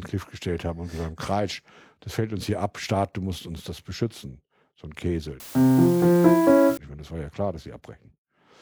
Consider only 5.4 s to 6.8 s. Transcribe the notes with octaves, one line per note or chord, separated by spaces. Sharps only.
C3
F3
F3
E4
C#4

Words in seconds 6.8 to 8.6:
Ich meine, das war ja klar, dass sie abbrechen.